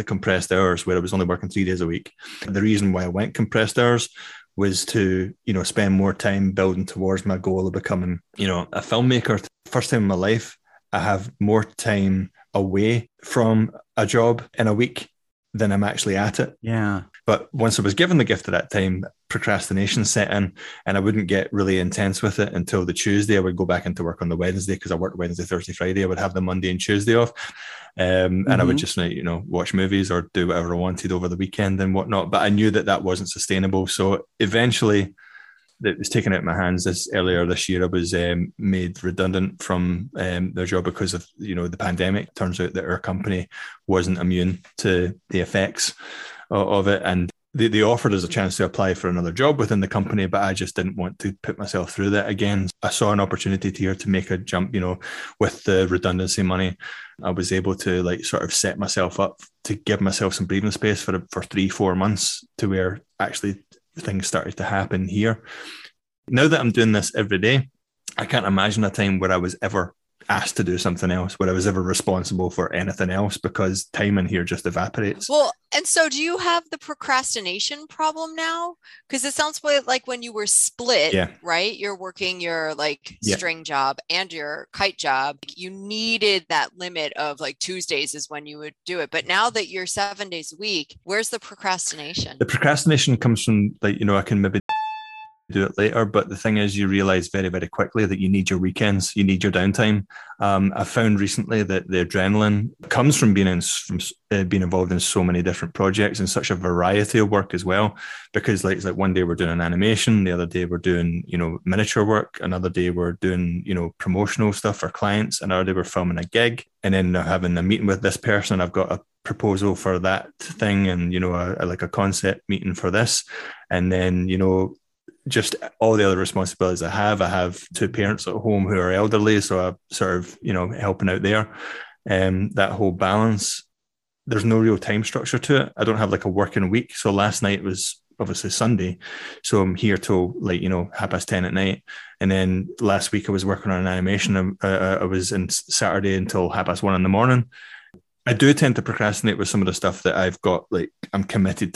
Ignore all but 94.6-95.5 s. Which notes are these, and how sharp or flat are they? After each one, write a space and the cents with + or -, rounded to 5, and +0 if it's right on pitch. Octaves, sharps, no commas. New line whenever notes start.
A5 -25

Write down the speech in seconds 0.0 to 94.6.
compressed hours where I was only working three days a week. The reason why I went compressed hours was to, you know, spend more time building towards my goal of becoming, you know, a filmmaker. First time in my life, I have more time away from a job in a week than I'm actually at it. Yeah. But once I was given the gift at that time, procrastination set in and I wouldn't get really intense with it until the Tuesday. I would go back into work on the Wednesday because I worked Wednesday, Thursday, Friday. I would have the Monday and Tuesday off. Um, and mm-hmm. I would mm-hmm. just, you know, watch movies or do whatever I wanted over the weekend and whatnot. But I knew that that wasn't sustainable. So eventually, that was taken out of my hands this earlier this year. I was um, made redundant from um, their job because of you know the pandemic. Turns out that our company wasn't immune to the effects of, it, and they, they offered us a chance to apply for another job within the company, but I just didn't want to put myself through that again. I saw an opportunity here to make a jump, you know, with the redundancy money. I was able to like sort of set myself up to give myself some breathing space for for three, four months to where actually things started to happen here. Now that I'm doing this every day, I can't imagine a time where I was ever asked to do something else, where I was ever responsible for anything else because time in here just evaporates. Well, and so do you have the procrastination problem now? Because it sounds like when you were split, yeah. right? You're working your like yeah. string job and your kite job. You needed that limit of like Tuesdays is when you would do it. But now that you're seven days a week, where's the procrastination? The procrastination comes from like, you know, I can maybe